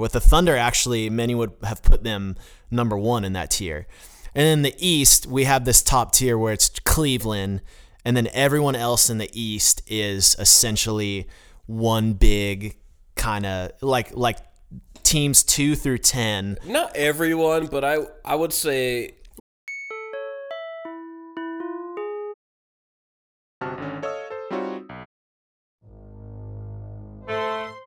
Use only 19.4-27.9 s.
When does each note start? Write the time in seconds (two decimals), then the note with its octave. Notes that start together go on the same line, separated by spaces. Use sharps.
19.68 C#7
19.91 A4
20.13 C#5
20.51 E5
20.85 E4
21.37 E4
21.60 F4
21.97 G#4
23.61 G1 C3 F#4 A5 F6
23.78 G#1 D3 C#4
24.03 A4 C#5 D#5 F5 D#6 E6
24.30 A4 C5
24.50 G3 C4 D#4 F4 F#4 C#5
24.89 B1
25.84 G#1
27.29 A3 C5 C6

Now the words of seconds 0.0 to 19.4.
With the Thunder, actually, many would have put them number one in that tier. And in the East, we have this top tier where it's Cleveland, and then everyone else in the East is essentially one big kind of like like teams two through ten. Not everyone, but I I would say